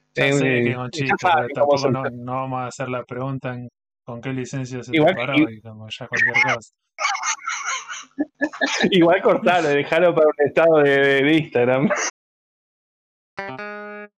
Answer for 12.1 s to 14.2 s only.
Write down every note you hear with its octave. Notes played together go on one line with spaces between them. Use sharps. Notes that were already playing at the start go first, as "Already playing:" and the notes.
G3
C3
G#3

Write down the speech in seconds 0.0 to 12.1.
Ya Es sé un- que es un chiste, pero tampoco no, no vamos a hacer la pregunta en con qué licencia se Igual- separó y como ya cualquier cosa. Igual cortalo, dejalo para un estado de, de- Instagram.